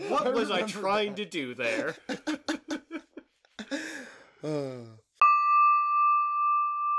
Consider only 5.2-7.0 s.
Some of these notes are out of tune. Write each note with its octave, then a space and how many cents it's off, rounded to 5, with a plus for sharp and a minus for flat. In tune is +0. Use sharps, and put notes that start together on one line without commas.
D6 +10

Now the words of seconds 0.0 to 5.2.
what was I trying to do there? that.